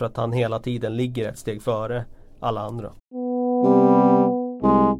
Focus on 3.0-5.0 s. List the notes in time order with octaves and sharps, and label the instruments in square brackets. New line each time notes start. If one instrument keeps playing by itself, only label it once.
[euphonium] B3
[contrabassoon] C3 [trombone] G3
[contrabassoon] C2 [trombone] G#3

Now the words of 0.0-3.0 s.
För att han hela tiden ligger ett steg före alla andra.